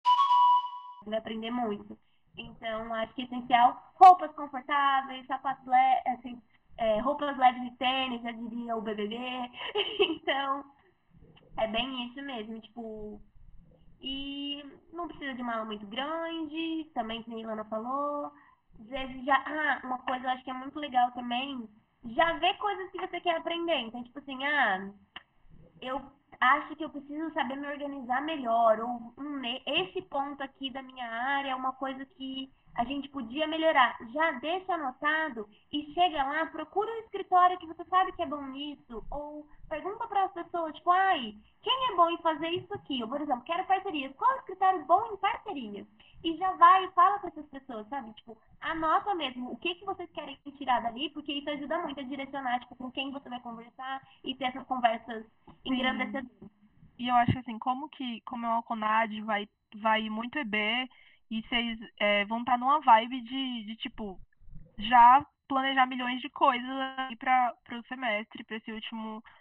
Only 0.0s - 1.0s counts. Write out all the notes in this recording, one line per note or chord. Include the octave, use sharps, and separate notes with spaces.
B5
C#6
B5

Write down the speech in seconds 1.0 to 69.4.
Você vai aprender muito. Então, acho que é essencial roupas confortáveis, sapatos leves, assim, é, roupas leves de tênis, já diria o BBB. então, é bem isso mesmo, tipo. E não precisa de mala muito grande, também, que a Ilana falou. Às vezes já. Ah, uma coisa eu acho que é muito legal também. Já ver coisas que você quer aprender. Então, tipo assim, ah, eu acho que eu preciso saber me organizar melhor. Ou esse ponto aqui da minha área é uma coisa que a gente podia melhorar. Já deixa anotado e chega lá, procura um escritório que você sabe que é bom nisso, ou pergunta para as pessoas, tipo, ai, quem é bom em fazer isso aqui? Eu, por exemplo, quero parcerias. Qual é o escritório bom em parcerias? E já vai e fala com essas pessoas, sabe? Tipo, anota mesmo o que, que vocês querem tirar dali, porque isso ajuda muito a direcionar, tipo, com quem você vai conversar e ter essas conversas engrandecedoras. E eu acho assim, como que, como é o Conad vai, vai muito EB, e vocês é, vão estar tá numa vibe de, de, tipo, já planejar milhões de coisas para o semestre, para esse último,